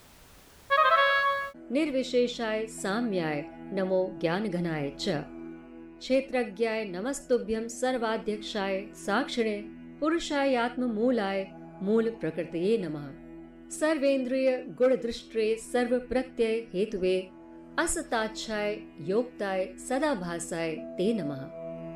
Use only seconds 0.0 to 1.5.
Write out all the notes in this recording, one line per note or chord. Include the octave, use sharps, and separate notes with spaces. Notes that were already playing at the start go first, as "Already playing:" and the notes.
C#5
D#5
C5
E5
C#5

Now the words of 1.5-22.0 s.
निर्विशेषाय, साम्याय, नमो ज्ञान घनाय च। क्षेत्रज्ञाय, नमस्तुभ्यं सर्वाध्यक्षाय, साक्षिणे, पुरुषाय आत्म मूलाय मूल प्रकृतये नमः। सर्वेन्द्रिय गुण दृष्टे सर्व प्रत्यय हेतुवे असताच्छाय, योक्ताय सदा भासाय ते नमः।